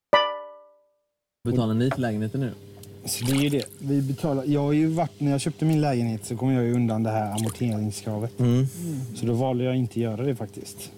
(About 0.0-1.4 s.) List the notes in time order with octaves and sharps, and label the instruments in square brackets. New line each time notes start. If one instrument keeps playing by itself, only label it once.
[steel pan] D5 B5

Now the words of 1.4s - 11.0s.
betalar ni för lägenheten nu? Så det är ju det. Vi betalar, jag har ju varit, när jag köpte min lägenhet så kom jag ju undan det här amorteringskravet. Mm. Så då valde jag inte göra det faktiskt.